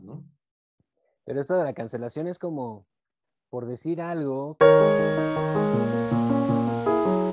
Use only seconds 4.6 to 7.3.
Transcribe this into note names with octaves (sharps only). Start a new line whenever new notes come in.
D#3 A#4 C#5
G#3
D#3
D#4
D#3
G#3
A#2
A#3
A#2
C#4
A#2
A#3
E4 G#4
F#3